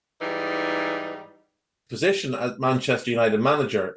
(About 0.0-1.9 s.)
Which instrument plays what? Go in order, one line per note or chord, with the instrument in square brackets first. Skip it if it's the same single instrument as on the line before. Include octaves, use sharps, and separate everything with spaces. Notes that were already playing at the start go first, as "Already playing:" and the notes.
[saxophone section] G#2 E3 G3 D#4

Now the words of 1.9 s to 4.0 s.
position as Manchester United manager